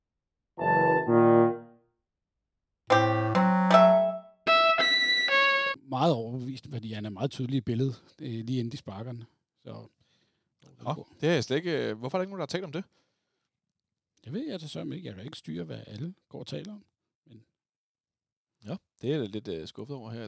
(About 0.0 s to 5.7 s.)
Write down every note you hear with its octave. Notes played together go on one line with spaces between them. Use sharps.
F#1 E3 A5
A#2 D#3
A2 C4 G4
F#3 C4
G3 A3 E5
E5
B6
C#5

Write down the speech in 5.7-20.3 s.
meget overbevist, fordi han er meget tydelig i billedet, øh, lige inden de sparker den. Så, Nå, det er jeg slet ikke... øh, Hvorfor er der ikke nogen, der har talt om det? det ved jeg da så ikke. Jeg kan ikke styre, hvad alle går og taler om. Ja, det er jeg lidt øh, skuffet over her.